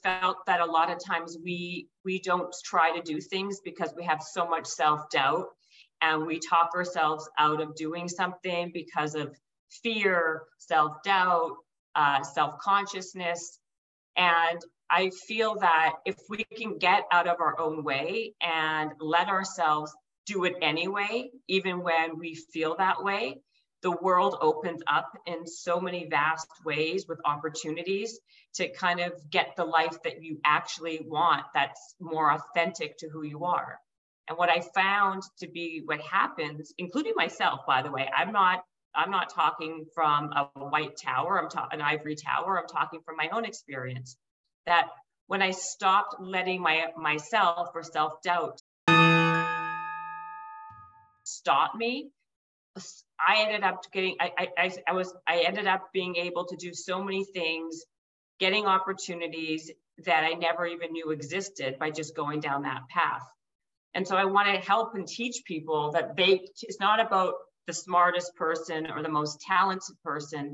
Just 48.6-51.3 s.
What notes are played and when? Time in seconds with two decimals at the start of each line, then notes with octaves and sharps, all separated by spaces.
48.88 E3 A5 D#6
49.34 G#6